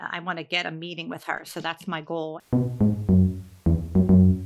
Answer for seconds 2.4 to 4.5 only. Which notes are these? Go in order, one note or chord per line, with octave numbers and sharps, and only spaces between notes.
B2
G#2
F#2
E2
F#2
F#2